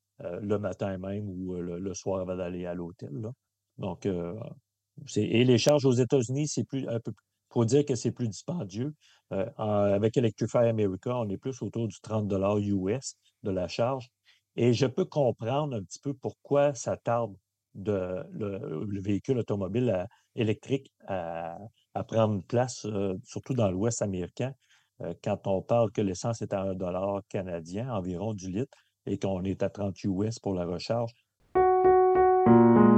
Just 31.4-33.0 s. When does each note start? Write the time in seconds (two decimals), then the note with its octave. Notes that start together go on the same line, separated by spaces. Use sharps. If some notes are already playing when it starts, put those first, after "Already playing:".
31.55 F#4
31.84 F#4
32.15 F#4
32.46 A#2
32.76 G#3